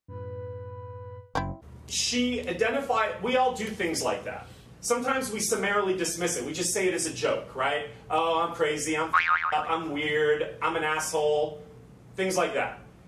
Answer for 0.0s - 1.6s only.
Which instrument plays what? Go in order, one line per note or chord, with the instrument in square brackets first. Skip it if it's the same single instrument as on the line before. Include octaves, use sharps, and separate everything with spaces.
[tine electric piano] F#2 A2 [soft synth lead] B4
[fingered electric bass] F#1 F#2 [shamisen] C4 E4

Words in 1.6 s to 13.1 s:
she identified. We all do things like that. Sometimes we summarily dismiss it. We just say it as a joke, right? Oh, I'm crazy. I'm I'm weird. I'm an asshole. Things like that.